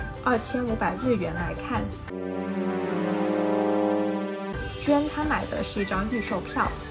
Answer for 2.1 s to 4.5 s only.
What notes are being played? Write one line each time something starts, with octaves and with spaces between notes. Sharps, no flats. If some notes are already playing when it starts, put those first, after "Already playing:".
Already playing: F#2 G3
F#3
F#2 F3
G#2
G3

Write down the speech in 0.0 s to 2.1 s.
二千五百日元来看，